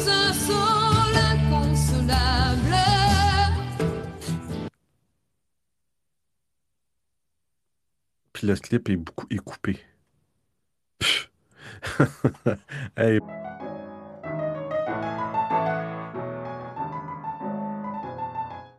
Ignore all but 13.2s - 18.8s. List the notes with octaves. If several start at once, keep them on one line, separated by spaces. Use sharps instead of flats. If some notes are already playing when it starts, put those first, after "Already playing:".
Already playing: F#2 E3 G#3
E5
F#5
G#1 F#2 D#3 F#3 G#5
E1 D#2 D#3 E5
D#5
C#5
D#5
B1 A2 E3 A3 F#5
G#5
B5
A5
A1 A2 E3 A3 A5
F#5
E2 B2 F#3 A3
G#5
G#5
E1 D#2 C#3 A5
B5
B5
A5
G#1 G#2 F#3 A3
B5
A5
F#1 E2 B2 G#5
A5
A5
G#5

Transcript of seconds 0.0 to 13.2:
un sol Puis le clip est, beaucoup, est coupé. Hey,